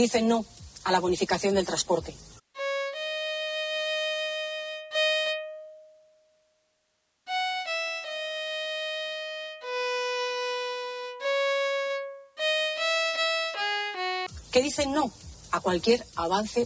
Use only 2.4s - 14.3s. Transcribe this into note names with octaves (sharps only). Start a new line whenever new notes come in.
C#5
D#5
D#5
F#5
E5
D#5
B4
C#5
D#5
E5
E5
G#4
F#4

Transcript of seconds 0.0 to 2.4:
dicen no a la bonificación del transporte,